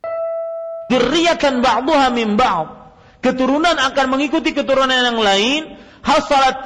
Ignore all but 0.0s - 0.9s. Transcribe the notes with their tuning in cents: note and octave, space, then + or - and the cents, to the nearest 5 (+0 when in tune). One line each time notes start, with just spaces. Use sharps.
E5 +5